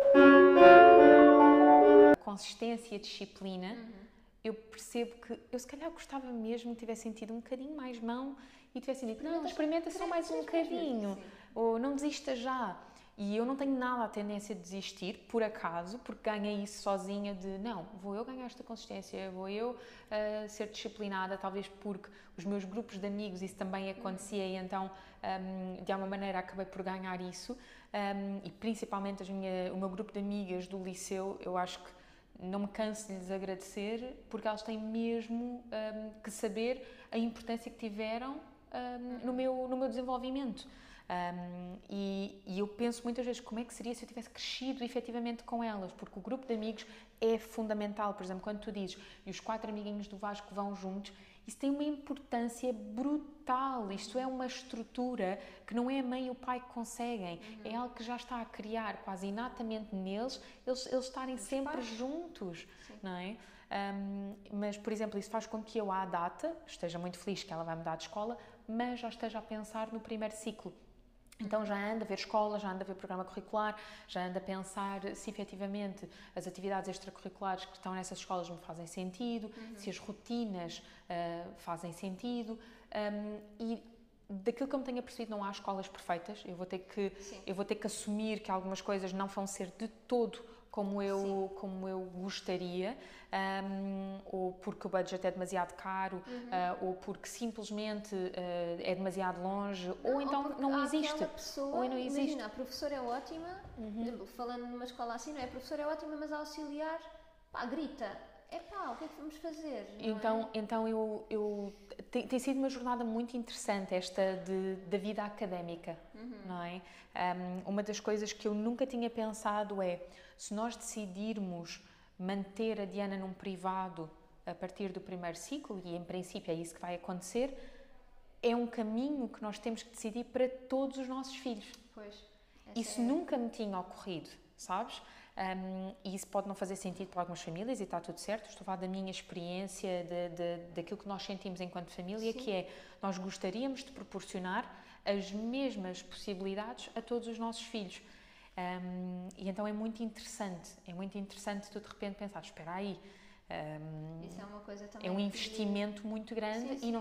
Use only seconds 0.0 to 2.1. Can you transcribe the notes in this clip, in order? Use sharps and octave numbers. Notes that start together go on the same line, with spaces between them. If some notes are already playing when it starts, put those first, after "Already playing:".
Already playing: C#5
C#4 F#4
F#4
F4 C#5
A4
D4 C#5
C#6
D4 A5
F#5
D4 G#4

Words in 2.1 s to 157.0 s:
consistência e a disciplina, uhum eu percebo que eu se calhar gostava mesmo que tivesse sentido um bocadinho mais mão e tivesse dito, não, experimenta só mais um bocadinho, ou não desista já. E eu não tenho nada a tendência de desistir, por acaso, porque ganhei isso sozinha de, não, vou eu ganhar esta consistência, vou eu uh, ser disciplinada, talvez porque os meus grupos de amigos isso também acontecia e então, um, de alguma maneira, acabei por ganhar isso. Um, e principalmente as minha, o meu grupo de amigas do liceu, eu acho que não me canso de lhes agradecer porque elas têm mesmo um, que saber a importância que tiveram um, no, meu, no meu desenvolvimento. Um, e, e, eu penso muitas vezes como é que seria se eu tivesse crescido efetivamente com elas, porque o grupo de amigos é fundamental. Por exemplo, quando tu dizes e os quatro amiguinhos do Vasco vão juntos, isso tem uma importância brutal. Isto é uma estrutura que não é a mãe e o pai que conseguem, uhum. é algo que já está a criar quase inatamente neles, eles, eles estarem Os sempre pais. juntos, Sim. não é? Um, mas, por exemplo, isso faz com que eu, à data, esteja muito feliz que ela vai mudar de escola, mas já esteja a pensar no primeiro ciclo. Então já anda a ver escola, já anda a ver programa curricular, já anda a pensar se efetivamente as atividades extracurriculares que estão nessas escolas me fazem sentido, uhum. se as rotinas uh, fazem sentido. Um, e daquilo que eu me tenho apercebido não há escolas perfeitas, eu vou ter que eu vou ter que assumir que algumas coisas não vão ser de todo como eu, como eu gostaria, um, ou porque o budget é demasiado caro, uhum. uh, ou porque simplesmente uh, é demasiado longe, não, ou então ou não existe. Pessoa, ou não existe. Imagina, a professora é ótima, uhum. falando numa escola assim, não é? A professora é ótima, mas a auxiliar, pá, grita epá, o que é que vamos fazer? Então, é? então eu, eu tem, tem, sido uma jornada muito interessante esta de, da vida académica, uhum. não é? Um, uma das coisas que eu nunca tinha pensado é, se nós decidirmos manter a Diana num privado a partir do primeiro ciclo, e em princípio é isso que vai acontecer, é um caminho que nós temos que decidir para todos os nossos filhos. Pois. Isso é... nunca me tinha ocorrido, sabes? Um, e isso pode não fazer sentido para algumas famílias e está tudo certo. Estou a falar da minha experiência, de, de, daquilo que nós sentimos enquanto família, Sim. que é nós gostaríamos de proporcionar as mesmas possibilidades a todos os nossos filhos. Um, e então é muito interessante, é muito interessante tu de repente pensar, espera aí, um, Isso é uma coisa também. É um investimento que... muito grande sim, sim. e não